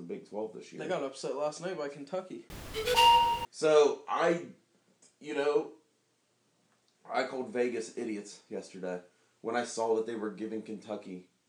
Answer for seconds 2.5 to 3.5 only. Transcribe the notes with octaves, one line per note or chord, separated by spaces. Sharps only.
A4
B4
A#5